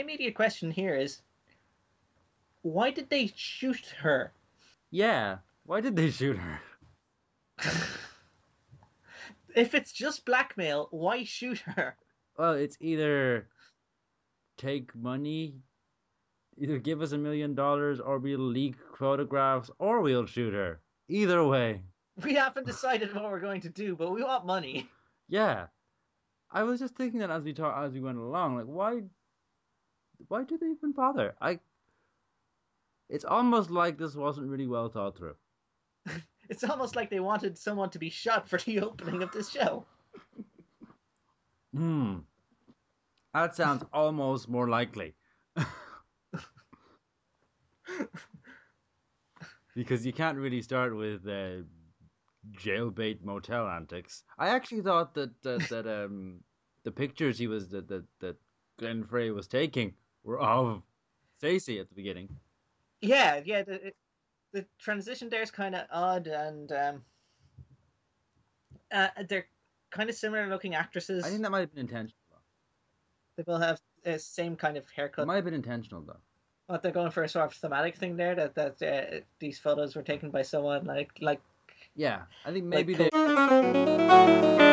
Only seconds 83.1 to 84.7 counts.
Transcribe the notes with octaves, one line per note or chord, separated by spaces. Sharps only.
D#4
D4
C#4
C4
A2 F#3 B3
C#4
D#4
E4
A2 F#3 F#4
E4
D#4
F3 G#3 D4